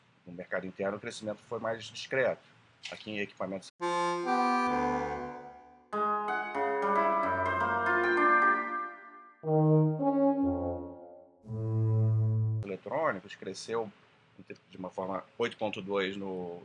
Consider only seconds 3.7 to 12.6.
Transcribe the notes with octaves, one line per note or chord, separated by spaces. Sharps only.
F3
B3 G4
D2
G#3
F#5
C#3
G3
E4
F#2
C5
A#3
F4
G5
D4
G4
D#3
C#4
F2
A2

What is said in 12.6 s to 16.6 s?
eletrônicos, cresceu de uma forma 8,2 no,